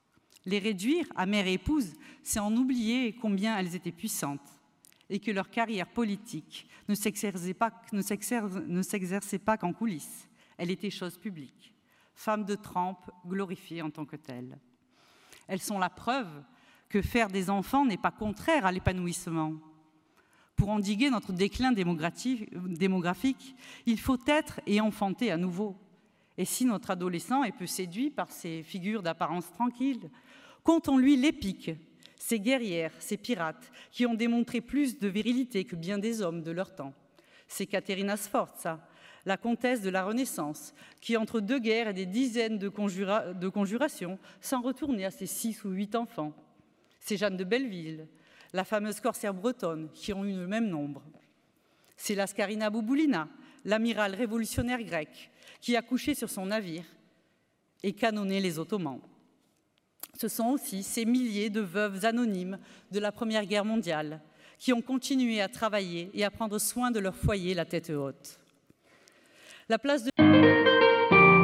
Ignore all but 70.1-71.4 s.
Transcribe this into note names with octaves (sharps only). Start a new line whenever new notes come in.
G#2 D#3 G#3 D#4
C5
A#4
C5
A#4
F2 D3 F3 G4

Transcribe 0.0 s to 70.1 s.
Les réduire à mère et épouse, c'est en oublier combien elles étaient puissantes et que leur carrière politique ne s'exerçait pas, pas qu'en coulisses. Elle était chose publique. Femmes de trempe glorifiées en tant que telles. Elles sont la preuve que faire des enfants n'est pas contraire à l'épanouissement. Pour endiguer notre déclin démographique, il faut être et enfanter à nouveau. Et si notre adolescent est peu séduit par ces figures d'apparence tranquille, comptons-lui l'épique, ces guerrières, ces pirates, qui ont démontré plus de virilité que bien des hommes de leur temps. C'est Caterina Sforza, la comtesse de la Renaissance, qui entre deux guerres et des dizaines de, de conjurations s'en retournait à ses six ou huit enfants. C'est Jeanne de Belleville, la fameuse corsaire bretonne, qui ont eu le même nombre. C'est Lascarina Bouboulina, l'amiral révolutionnaire grec, qui a couché sur son navire et canonné les Ottomans. Ce sont aussi ces milliers de veuves anonymes de la Première Guerre mondiale qui ont continué à travailler et à prendre soin de leur foyer la tête haute. La place de